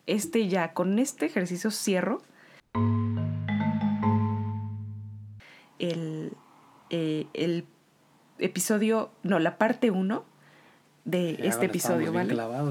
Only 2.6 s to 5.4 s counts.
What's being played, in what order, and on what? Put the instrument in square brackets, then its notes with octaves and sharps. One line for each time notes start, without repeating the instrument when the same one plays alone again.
[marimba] G#2 A#3
D#3
G#3
D#3 A3
G#3
G#2 A3